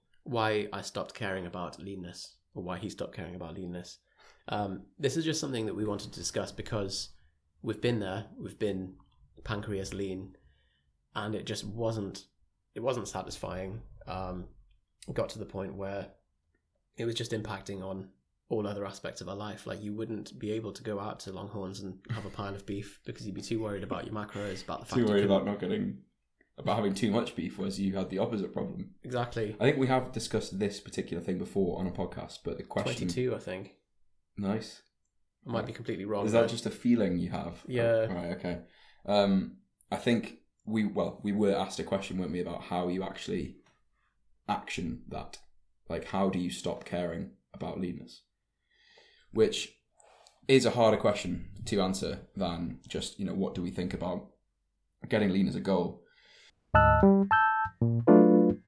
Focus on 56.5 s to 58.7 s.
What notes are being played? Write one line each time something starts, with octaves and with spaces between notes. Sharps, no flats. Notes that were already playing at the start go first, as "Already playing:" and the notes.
D2 G#2 D#5 A5 E6 F#6
G3
A5 E6 G6
A#2
F#3 A3 D4 F4 B4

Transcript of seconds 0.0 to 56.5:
why I stopped caring about leanness, or why he stopped caring about leanness. Um, this is just something that we wanted to discuss because we've been there, we've been pancreas lean, and it just wasn't it wasn't satisfying. Um, got to the point where it was just impacting on all other aspects of our life. Like you wouldn't be able to go out to Longhorns and have a pile of beef because you'd be too worried about your macros, about the fact Too worried about not getting, about having too much beef, whereas you had the opposite problem. exactly I think we have discussed this particular thing before on a podcast, but the question. twenty two. I think. Nice. I might be completely wrong. Is that just a feeling you have? Yeah. Right. Okay. Um, I think we well we were asked a question, weren't we, about how you actually action that? Like, how do you stop caring about leanness? Which is a harder question to answer than just you know what do we think about getting lean as a goal.